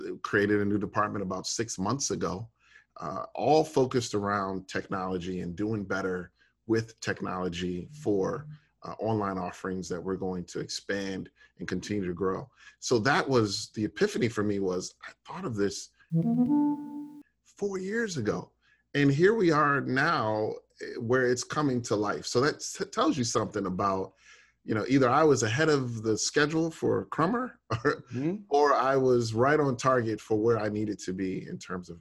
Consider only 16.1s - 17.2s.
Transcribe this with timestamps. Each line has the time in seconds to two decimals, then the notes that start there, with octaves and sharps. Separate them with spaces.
16.12 E3
16.24 A#3
16.35 B3
16.47 D4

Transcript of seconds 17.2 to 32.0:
4 years ago. And here we are now eh, where it's coming to life. So that tells you something about you know either I was ahead of the schedule for Crummer or, mm-hmm. or I was right on target for where I needed to be in terms of